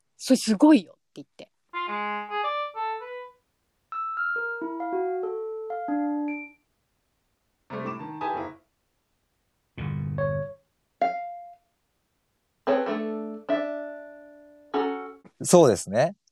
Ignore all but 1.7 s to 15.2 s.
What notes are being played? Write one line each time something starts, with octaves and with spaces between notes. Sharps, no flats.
F4
G#3
G#4
D5
A4
B4
E6
F6
A#4
E4
F5
F#4
A4
F5
D4
D7
C3 G3 A3
A2 D6 E7
D#3 A5
E4 G4 B4 G#5 A5 D#6
F#1 A#3 E4
G1 E2 A#2
C#5
F5
C4 G#4 B4 C#5 A5
A3 D4 A4
D4 E5
C#4 F#4 A4 A#5